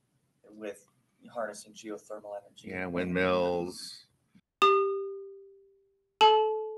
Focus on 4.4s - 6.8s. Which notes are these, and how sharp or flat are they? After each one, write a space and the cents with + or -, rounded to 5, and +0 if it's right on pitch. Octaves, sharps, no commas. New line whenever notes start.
G4 +0 D#6 -35
A4 -20 A5 -30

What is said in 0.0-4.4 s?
with harnessing geothermal energy. Yeah, windmills,